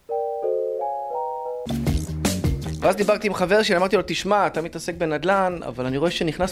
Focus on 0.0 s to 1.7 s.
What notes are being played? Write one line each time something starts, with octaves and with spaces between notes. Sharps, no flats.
A#4 D5 G5
F#4 A4 C5 D#5
C#5 F5 G#5
B4 D#5 G5 A#5
B4 D#5 G#5